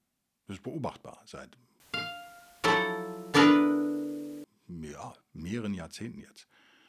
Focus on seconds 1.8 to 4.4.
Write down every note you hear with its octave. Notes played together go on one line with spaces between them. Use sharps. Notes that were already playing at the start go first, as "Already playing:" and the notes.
F5
F3 F#3 E4 A4
D3 B3 D4 E4 A#4 B4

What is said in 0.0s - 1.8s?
Es ist beobachtbar seit